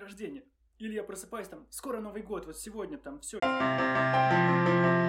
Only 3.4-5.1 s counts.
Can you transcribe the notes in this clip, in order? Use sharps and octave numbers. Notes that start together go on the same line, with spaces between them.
C4 F5
C3
C3
C3
C4 G5
F3
C4
F3
C3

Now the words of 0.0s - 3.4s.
рождения. Или я просыпаюсь там, скоро Новый год, вот сегодня там все,